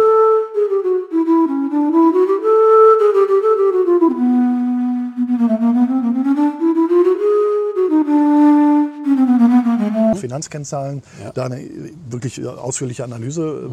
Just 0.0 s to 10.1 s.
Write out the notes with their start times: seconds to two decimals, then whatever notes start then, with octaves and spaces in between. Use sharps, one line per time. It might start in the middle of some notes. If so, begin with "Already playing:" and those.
Already playing: A4
0.55 G#4
0.69 G4
0.83 F#4
1.12 E4
1.26 E4
1.47 C#4
1.70 D4
1.92 E4
2.13 F#4
2.27 G4
2.41 A4
2.99 G#4
3.13 G4
3.28 G4
3.42 A4
3.57 G4
3.72 F#4
3.85 F4
4.00 E4
4.09 C4
4.15 B3
5.16 B3
5.27 B3
5.38 A#3
5.48 A3
5.60 A#3
5.74 B3
5.88 C4
6.02 A#3
6.14 C4
6.24 C#4
6.36 D4
6.60 E4
6.75 E4
6.89 F4
7.04 F#4
7.18 G#4
7.75 F#4
7.90 D#4
8.05 D4
9.05 C#4
9.16 C4
9.27 B3
9.38 A#3
9.49 B3
9.64 A#3
9.78 G#3
9.92 A3